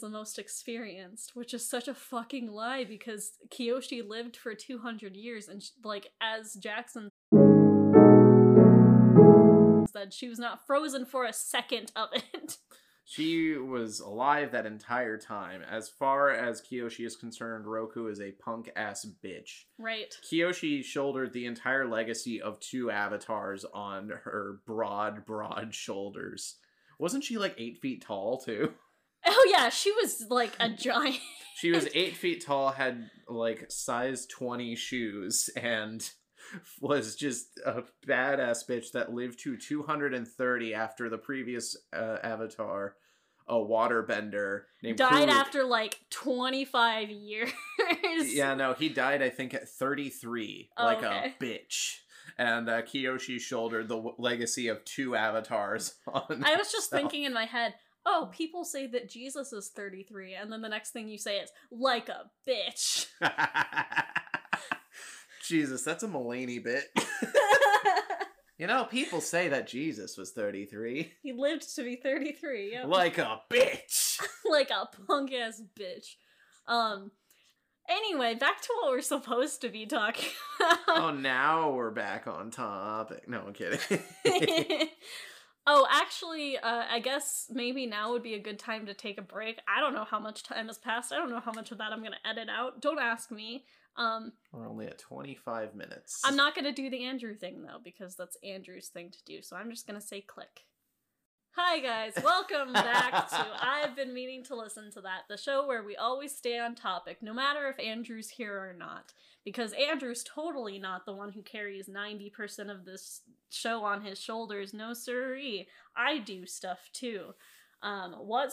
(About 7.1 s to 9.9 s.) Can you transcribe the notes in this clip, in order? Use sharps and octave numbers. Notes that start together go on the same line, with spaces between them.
G#2 D#3 G#3 C#4
B2 G#3 D#4 F#4 A4
B2 F#3 A3
G#2 E3 A3 E4 G#4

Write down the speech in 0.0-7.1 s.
the most experienced, which is such a fucking lie because Kyoshi lived for 200 years and sh- like as Jackson